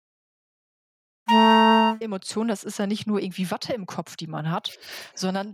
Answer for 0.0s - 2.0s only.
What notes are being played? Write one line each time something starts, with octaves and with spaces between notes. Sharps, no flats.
A3 A#5